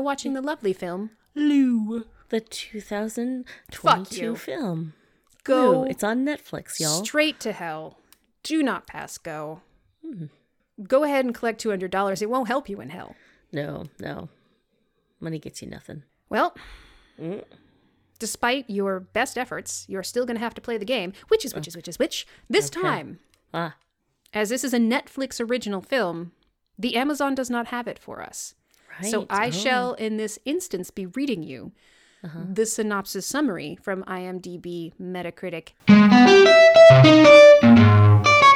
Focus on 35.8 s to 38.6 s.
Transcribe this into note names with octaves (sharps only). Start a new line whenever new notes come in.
G#3
B3
G4
E5
E5
C3
D#4
D5
A#2
G#2
D5
C#5